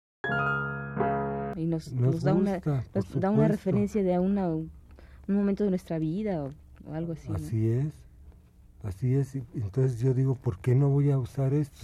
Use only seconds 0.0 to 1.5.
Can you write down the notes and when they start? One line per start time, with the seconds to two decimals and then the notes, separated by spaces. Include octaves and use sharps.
0.24 C#3 G#6
0.29 C#2 F6
0.39 D#6
0.46 F6
0.97 C#2 C#3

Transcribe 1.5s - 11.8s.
Y nos, nos, da, una, da una referencia de una, un momento de nuestra vida o, algo así. Así es, así es. Entonces yo digo, ¿por qué no voy a usar esto?